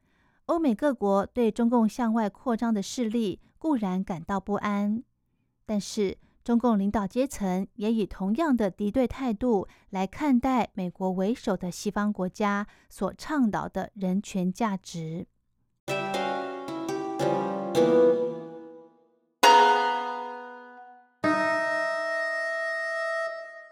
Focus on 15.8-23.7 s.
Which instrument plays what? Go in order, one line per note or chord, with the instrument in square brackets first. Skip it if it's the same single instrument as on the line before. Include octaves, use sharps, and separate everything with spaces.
[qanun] G3 E5 G5
C#4 F#4 D#5 F5
E4
G4
F3 G3 C#4
E3 A#3 B3
[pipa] B3 G#4 F5 A#5
[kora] D#4 [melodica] D#5 E5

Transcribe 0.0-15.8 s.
欧美各国对中共向外扩张的势力固然感到不安，但是中共领导阶层也以同样的敌对态度来看待美国为首的西方国家所倡导的人权价值。